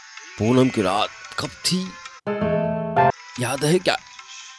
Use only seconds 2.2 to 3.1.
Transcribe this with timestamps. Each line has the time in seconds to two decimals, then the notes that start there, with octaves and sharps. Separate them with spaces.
2.27 G#3 A4
2.41 E2 A3
2.96 C3 C5 D5 F5 A5